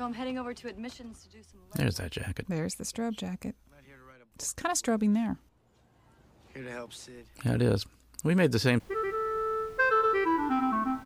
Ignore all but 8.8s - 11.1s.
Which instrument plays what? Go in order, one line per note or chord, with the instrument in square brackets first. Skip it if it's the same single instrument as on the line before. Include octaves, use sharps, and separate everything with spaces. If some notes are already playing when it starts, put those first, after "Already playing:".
[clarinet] G4
A4
G4
A4
C5
A4
A4
G4
E4
D4
C4
C4
A3
C4